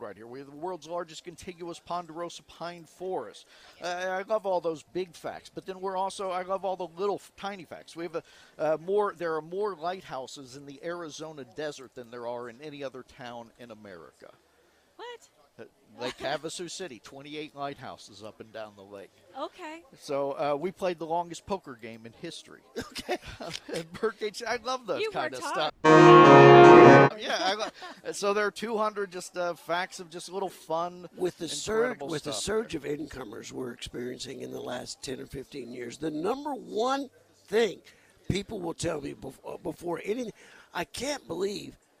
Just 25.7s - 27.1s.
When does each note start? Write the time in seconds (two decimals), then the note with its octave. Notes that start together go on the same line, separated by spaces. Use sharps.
25.85 G#2 D#3 F3 A#3 F4
26.24 C#3
26.63 D#3
26.73 B2
26.83 C#3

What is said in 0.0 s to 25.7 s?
right here. We have the world's largest contiguous ponderosa pine forest. Uh, I love all those big facts, but then we're also I love all the little f- tiny facts. We have a uh, more. There are more lighthouses in the Arizona desert than there are in any other town in America. What? Uh, Lake Havasu City, 28 lighthouses up and down the lake. Okay. So uh, we played the longest poker game in history. Okay. Birdcage, I love those You kind of worked stuff.